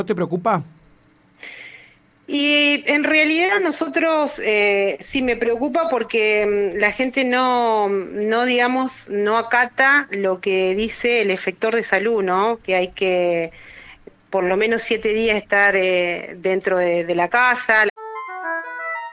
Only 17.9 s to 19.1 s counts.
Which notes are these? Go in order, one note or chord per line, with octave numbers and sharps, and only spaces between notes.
A4
C6
F#4
E4
B4
E5
A#5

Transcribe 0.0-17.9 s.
¿no te preocupa? Y en realidad nosotros eh, sí me preocupa porque mm, la gente no, no, digamos, no acata lo que dice el efector de salud, ¿no? Que hay que por lo menos siete días estar eh, dentro de, la casa.